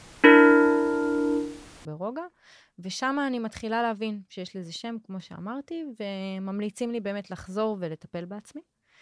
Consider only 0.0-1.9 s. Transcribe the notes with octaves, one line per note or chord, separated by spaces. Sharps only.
D4 E4 A#4